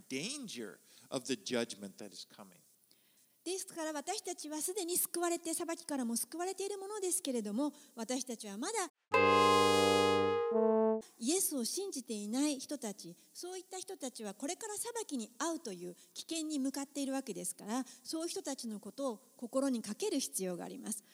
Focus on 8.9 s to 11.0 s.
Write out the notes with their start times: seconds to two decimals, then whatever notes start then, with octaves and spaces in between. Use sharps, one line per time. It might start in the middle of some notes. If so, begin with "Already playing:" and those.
9.14 G2 G#4 A#4 C5
10.53 A3